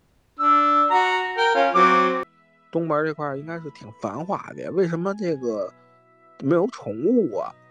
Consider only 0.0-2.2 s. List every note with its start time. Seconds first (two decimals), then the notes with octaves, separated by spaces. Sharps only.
0.40 D4 E6
0.91 F#4 A#5
1.38 A#4 G5
1.55 C#4 F4
1.75 F#3 C4 D6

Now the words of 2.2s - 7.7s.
东门这块儿应该是挺繁华的，为什么这个没有宠物啊？